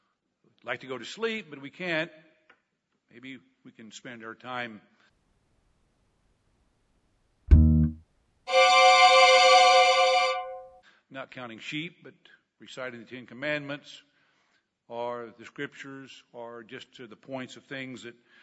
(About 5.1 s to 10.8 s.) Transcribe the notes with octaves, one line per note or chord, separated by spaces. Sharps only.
D#2
C5 F#5 D6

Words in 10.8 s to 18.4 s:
not counting sheep, but reciting the Ten Commandments, or the Scriptures, or just to the points of things that,